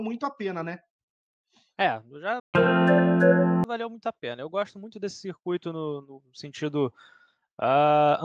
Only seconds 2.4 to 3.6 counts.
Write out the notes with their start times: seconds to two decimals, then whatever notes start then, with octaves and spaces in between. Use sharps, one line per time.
2.55 F3 A3 C4 A#4 C5
2.88 C5 D5
3.21 B4 C#5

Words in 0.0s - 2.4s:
muito a pena, né? É, já